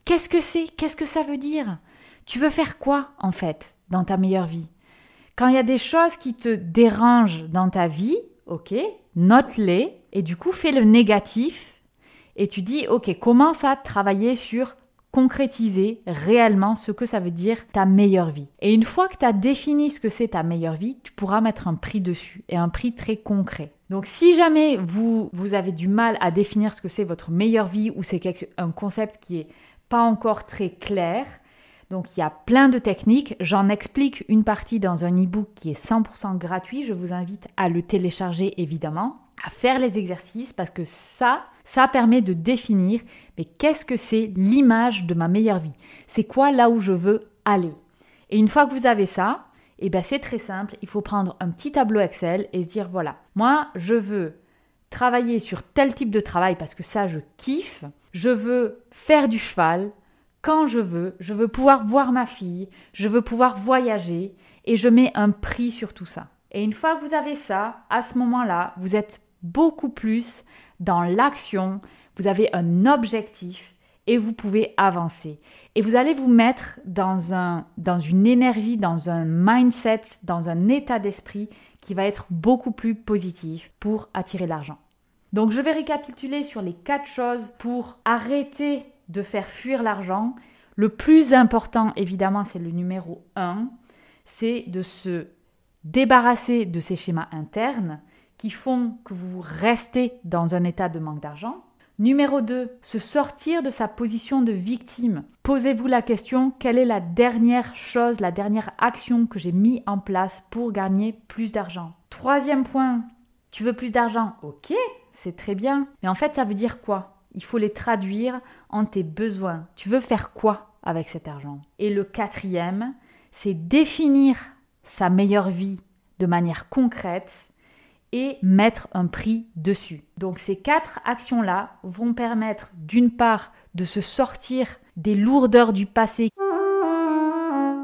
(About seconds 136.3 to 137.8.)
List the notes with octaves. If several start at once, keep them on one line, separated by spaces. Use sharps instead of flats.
G4
E4
G4
E4
D#4
E4
C#4